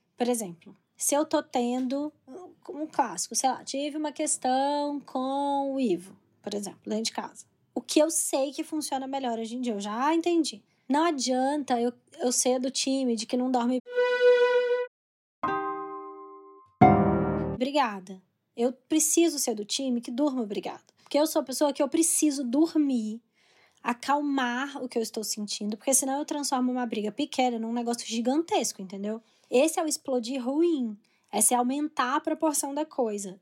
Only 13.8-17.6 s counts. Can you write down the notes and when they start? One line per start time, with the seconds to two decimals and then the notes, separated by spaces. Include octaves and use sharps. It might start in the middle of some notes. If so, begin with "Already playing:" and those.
13.95 B4
15.43 D#4 G4 C6 D#6
16.81 D#1 E2 G#2 G3 F4 F5 F#5